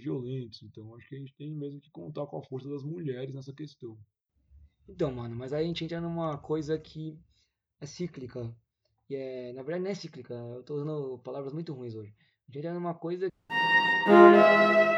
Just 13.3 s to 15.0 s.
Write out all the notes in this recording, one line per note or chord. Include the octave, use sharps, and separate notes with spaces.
A#5
G#3 F4
E5